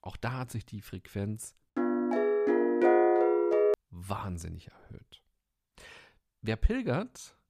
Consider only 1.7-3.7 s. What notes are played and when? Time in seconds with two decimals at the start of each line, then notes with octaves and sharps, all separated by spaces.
1.77 B3 D4 F4
2.11 G#4 B4 E5 G#5
2.47 B3 D4 F4 A#4
2.82 F4 G#4 C5 D#5 F#5
3.16 F4 G#4 B4
3.51 G#4 B4 D#5